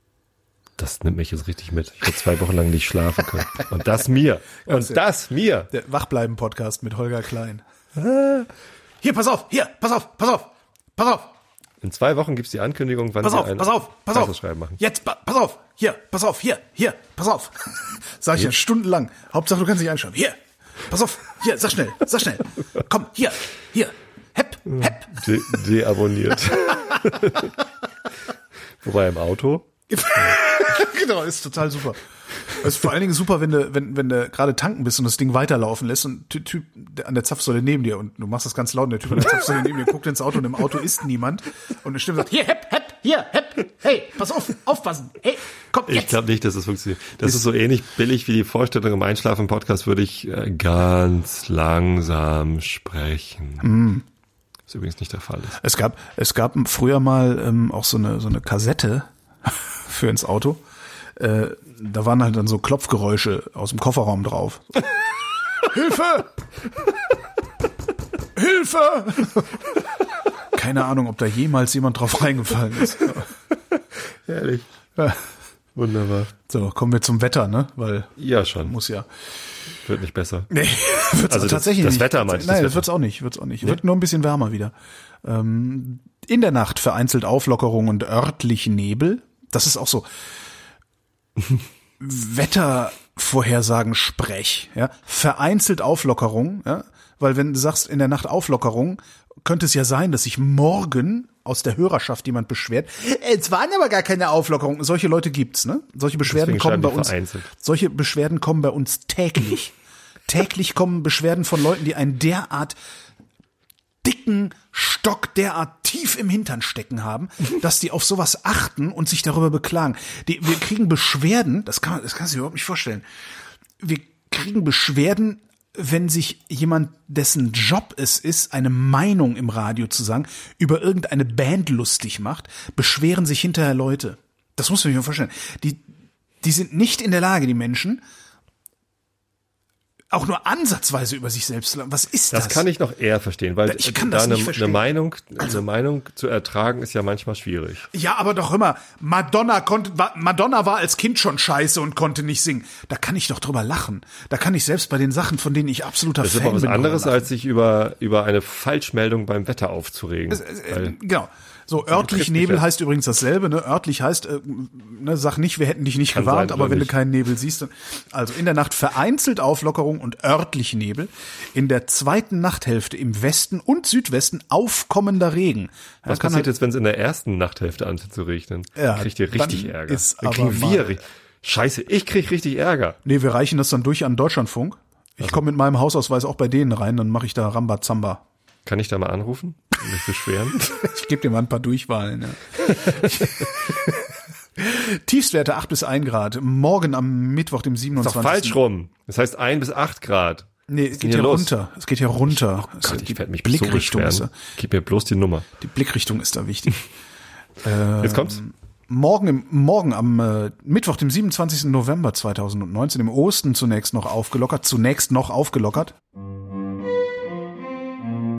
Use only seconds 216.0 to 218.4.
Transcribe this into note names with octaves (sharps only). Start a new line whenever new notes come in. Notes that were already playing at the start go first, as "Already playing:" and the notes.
G2
G2
B4
F3
C4
A#2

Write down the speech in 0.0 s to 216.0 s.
Das nimmt mich jetzt richtig mit. Ich habe zwei Wochen lang nicht schlafen können. Und das mir. Und das mir. Der Wachbleiben-Podcast mit Holger Klein. Hier, pass auf, hier, pass auf, pass auf, pass auf. In zwei Wochen gibt's die Ankündigung, wann Pass wir auf, ein pass auf, pass auf. Preisausschreiben machen. Jetzt, pa pass auf, hier, pass auf, hier, hier, pass auf. Sag ich ja stundenlang. Hauptsache, du kannst dich einschauen. Hier, pass auf, hier, sag schnell, sag schnell. Komm, hier, hier, hepp, hepp. De deabonniert. Wobei im Auto. genau, ist total super. Das ist vor allen Dingen super, wenn du, wenn, wenn du gerade tanken bist und das Ding weiterlaufen lässt und Ty- Typ an der Zapfsäule neben dir und du machst das ganz laut und der Typ an der Zapfsäule neben dir guckt ins Auto und im Auto ist niemand und eine Stimme sagt, hier, hepp, hepp, hier, hepp, hey, pass auf, aufpassen, hey, komm, Ich jetzt. glaube nicht, dass das funktioniert. Das ist so ähnlich billig wie die Vorstellung im Einschlafen-Podcast, würde ich äh, ganz langsam sprechen. Mm. Was übrigens nicht der Fall ist. Es gab, es gab früher mal ähm, auch so eine, so eine Kassette für ins Auto. Äh, da waren halt dann so Klopfgeräusche aus dem Kofferraum drauf. Hilfe! Hilfe! Keine Ahnung, ob da jemals jemand drauf reingefallen ist. Ehrlich. Ja. Wunderbar. So, kommen wir zum Wetter, ne? Weil Ja, schon. muss ja. Wird nicht besser. Nee, wird's Also das- tatsächlich das nicht. Wetter meinst du, Nein, das das wird's auch nicht, wird's auch nicht. Wird nur ein bisschen wärmer wieder. Ähm, in der Nacht vereinzelt Auflockerung und örtlich Nebel. Das ist auch so. Wettervorhersagen Sprech, ja. Vereinzelt Auflockerung, ja. Weil wenn du sagst, in der Nacht Auflockerung, könnte es ja sein, dass sich morgen aus der Hörerschaft jemand beschwert. Es waren aber gar keine Auflockerungen. Solche Leute gibt's, ne? Solche Beschwerden Deswegen kommen bei uns. vereinzelt. Solche Beschwerden kommen bei uns täglich. täglich kommen Beschwerden von Leuten, die einen derart dicken Stock derart tief im Hintern stecken haben, dass die auf sowas achten und sich darüber beklagen. Die, wir kriegen Beschwerden, das kann, das kann sich überhaupt nicht vorstellen. Wir kriegen Beschwerden, wenn sich jemand, dessen Job es ist, eine Meinung im Radio zu sagen, über irgendeine Band lustig macht, beschweren sich hinterher Leute. Das muss man sich mal vorstellen. Die, die sind nicht in der Lage, die Menschen, auch nur ansatzweise über sich selbst. Was ist das? Das kann ich noch eher verstehen, weil Ich kann da das eine, nicht verstehen. eine Meinung, eine Meinung zu ertragen ist ja manchmal schwierig. Ja, aber doch immer, Madonna konnte, war, Madonna war als Kind schon scheiße und konnte nicht singen. Da kann ich doch drüber lachen. Da kann ich selbst bei den Sachen, von denen ich absoluter Das ist Fan aber was bin, anderes, drüber lachen. als sich über, über eine Falschmeldung beim Wetter aufzuregen. Äh, Weil, genau. So, örtlich betrifft mich Nebel heißt übrigens dasselbe, ne? Örtlich heißt, äh, ne, sag nicht, wir hätten dich nicht Kann gewarnt, sein, aber wenn nicht. du keinen Nebel siehst, dann, also in der Nacht vereinzelt Auflockerung und örtlich Nebel. In der zweiten Nachthälfte im Westen und Südwesten aufkommender Regen. Was kann passiert halt- jetzt, wenn es in der ersten Nachthälfte anfängt zu regnen? Ja, Kriegt ihr richtig dann Ärger. ist dann kriegen wir, Scheiße, ich krieg richtig Ärger. Nee, wir reichen das dann durch an Deutschlandfunk. Ich komme mit meinem Hausausweis auch bei denen rein, dann mache ich da Rambazamba. Kann ich da mal anrufen mich beschweren? Ich gebe dir mal ein paar Durchwahlen. Ja. Tiefstwerte 8 bis 1 Grad. Morgen am Mittwoch, dem ist 27. doch falsch rum. Das heißt ein bis acht Grad. Nee, es ist geht hier los? runter. Es geht hier runter. Es- Gott, ich werde mich Blickrichtung so ist, beschweren. Gib mir bloß die Nummer. die Blickrichtung ist da wichtig. Jetzt kommt's. morgen, im, morgen am äh, Mittwoch, dem 27. November 2019, im Osten zunächst noch aufgelockert, zunächst noch aufgelockert.